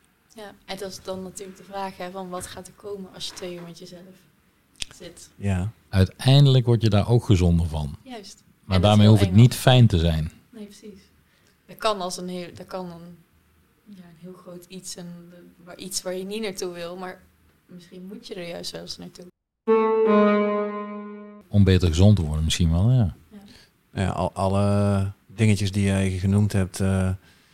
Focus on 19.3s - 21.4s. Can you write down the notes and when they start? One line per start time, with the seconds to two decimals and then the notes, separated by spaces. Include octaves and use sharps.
19.68 A3
20.07 G#3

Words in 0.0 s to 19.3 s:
ja. En dat is dan natuurlijk de vraag hè, van wat gaat er komen als je twee uur met jezelf zit. Ja, Uiteindelijk word je daar ook gezonder van. Juist. Maar daarmee hoeft het eng. niet fijn te zijn. Nee, precies. Dat kan als een heel, dat kan een, ja, een heel groot iets, en waar, iets waar je niet naartoe wil, maar misschien moet je er juist zelfs naartoe.